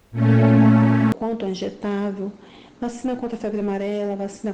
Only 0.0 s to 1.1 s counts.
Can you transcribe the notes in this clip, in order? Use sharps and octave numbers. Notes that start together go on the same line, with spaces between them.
A#2 A3 C#4